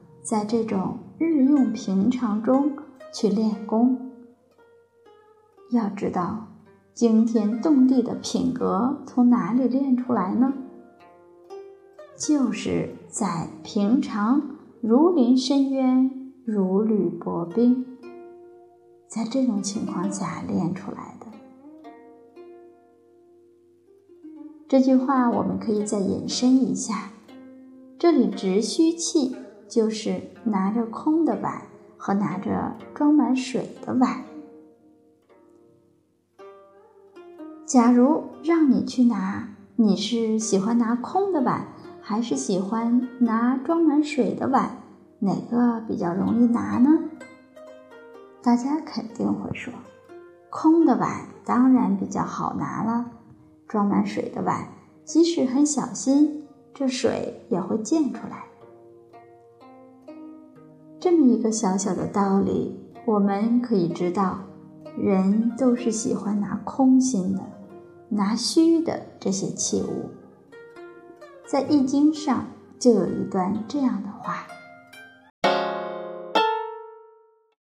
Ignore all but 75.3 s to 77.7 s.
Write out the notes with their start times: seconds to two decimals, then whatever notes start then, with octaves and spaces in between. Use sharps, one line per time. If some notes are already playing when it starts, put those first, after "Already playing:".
75.44 F3 G#3 C#4 F#4
76.35 A4 A#4 A5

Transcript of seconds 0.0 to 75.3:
在这种日用平常中去练功。要知道，惊天动地的品格从哪里练出来呢？就是在平常如临深渊。如履薄冰，在这种情况下练出来的。这句话我们可以再引申一下，这里直虚气就是拿着空的碗和拿着装满水的碗。假如让你去拿，你是喜欢拿空的碗，还是喜欢拿装满水的碗？哪个比较容易拿呢？大家肯定会说，空的碗当然比较好拿了。装满水的碗，即使很小心，这水也会溅出来。这么一个小小的道理，我们可以知道，人都是喜欢拿空心的、拿虚的这些器物。在《易经》上就有一段这样的话。